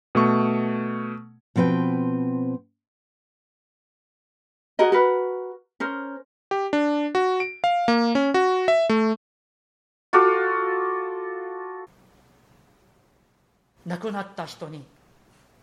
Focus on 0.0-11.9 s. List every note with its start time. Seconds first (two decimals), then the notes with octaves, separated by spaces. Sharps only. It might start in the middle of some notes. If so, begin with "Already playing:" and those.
0.15 B2 A3 C#6
1.56 B2 F3 C4 B4 G5
4.79 F#4 G#4 A#4 D#5
4.92 F#4 A#4 B4
5.80 C#4 A#4 C5
6.51 G4
6.73 D4
7.15 F#4
7.40 D7
7.64 F5
7.88 A#3
8.15 C#4
8.34 F#4
8.68 E5
8.89 A3
10.13 F4 F#4 A4 D6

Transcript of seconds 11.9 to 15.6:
亡くなった人に